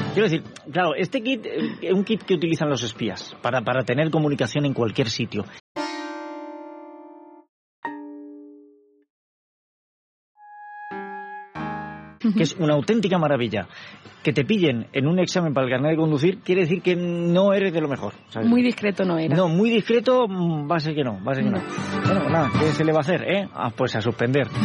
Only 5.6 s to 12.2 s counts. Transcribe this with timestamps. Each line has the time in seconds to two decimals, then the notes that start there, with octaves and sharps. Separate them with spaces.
5.76 D4 D#4 F4
7.85 D4 G#4 D5 A5 A#5
10.38 G#5
10.91 G3
11.55 D#2 G#3 G#5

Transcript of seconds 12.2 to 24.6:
que es una auténtica maravilla. Que te pillen en un examen para el carnet de conducir quiere decir que no eres de lo mejor. ¿sabes? Muy discreto no era. No, muy discreto mm, va a ser que no, va a ser que no. Bueno, pues nada, ¿qué se le va a hacer, eh? Ah, pues a suspender